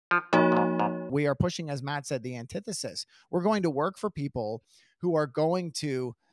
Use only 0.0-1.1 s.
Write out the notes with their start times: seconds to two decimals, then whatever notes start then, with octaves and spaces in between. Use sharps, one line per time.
0.11 F3
0.33 A#2 F3 A#3 D#4 F#4 C#5
0.52 A#2
0.57 G#2
0.79 G#2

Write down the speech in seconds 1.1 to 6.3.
We are pushing, as Matt said, the antithesis. We're going to work for people who are going to